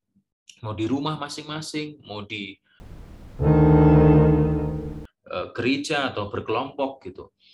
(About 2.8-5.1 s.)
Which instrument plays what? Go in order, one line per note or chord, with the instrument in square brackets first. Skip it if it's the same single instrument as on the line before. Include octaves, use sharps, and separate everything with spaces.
[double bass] D2 D#3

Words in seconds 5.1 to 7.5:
eh, gereja atau berkelompok gitu.